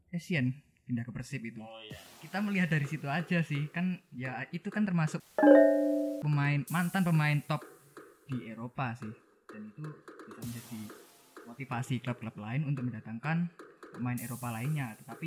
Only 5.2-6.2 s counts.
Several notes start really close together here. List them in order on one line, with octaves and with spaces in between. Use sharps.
D#5 D4 C#5 C5 E5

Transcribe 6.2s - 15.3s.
pemain mantan pemain top di Eropa sih. Dan itu bisa menjadi motivasi klub-klub lain untuk mendatangkan pemain Eropa lainnya. Tetapi